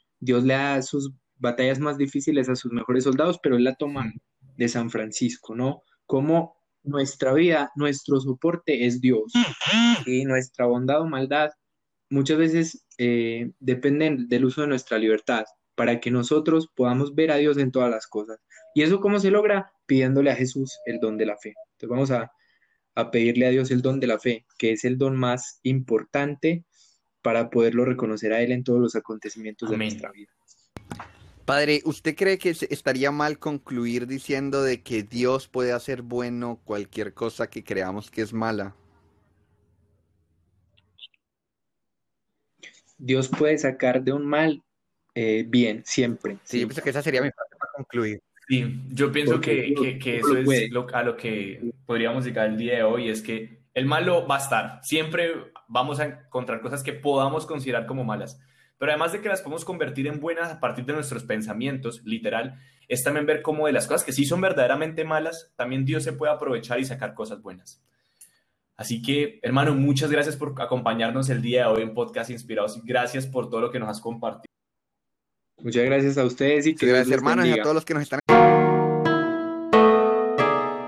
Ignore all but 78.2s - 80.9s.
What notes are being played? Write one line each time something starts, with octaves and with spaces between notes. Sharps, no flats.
D#3 F#3 A#3 F4
E4
A3 B3 B4 D#5
D#4 G#4 D5 E5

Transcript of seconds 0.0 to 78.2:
Dios le da sus batallas más difíciles a sus mejores soldados, pero él la toma de San Francisco, ¿no? Como nuestra vida, nuestro soporte es Dios y nuestra bondad o maldad muchas veces eh, dependen del uso de nuestra libertad para que nosotros podamos ver a Dios en todas las cosas. ¿Y eso cómo se logra? Pidiéndole a Jesús el don de la fe. Entonces vamos a, pedirle a Dios el don de la fe, que es el don más importante para poderlo reconocer a Él en todos los acontecimientos de nuestra vida. Padre, ¿usted cree que estaría mal concluir diciendo de que Dios puede hacer bueno cualquier cosa que creamos que es mala? Dios puede sacar de un mal eh, bien, siempre. Sí, yo pienso que esa sería mi parte para concluir. Sí, yo pienso que, eso es a lo que podríamos llegar el día de hoy, es que el malo va a estar. Siempre vamos a encontrar cosas que podamos considerar como malas. Pero además de que las podemos convertir en buenas a partir de nuestros pensamientos, literal, es también ver cómo de las cosas que sí son verdaderamente malas, también Dios se puede aprovechar y sacar cosas buenas. Así que, hermano, muchas gracias por acompañarnos el día de hoy en Podcast Inspirados. Gracias por todo lo que nos has compartido. Muchas gracias a ustedes y que gracias hermanos y a todos los que nos están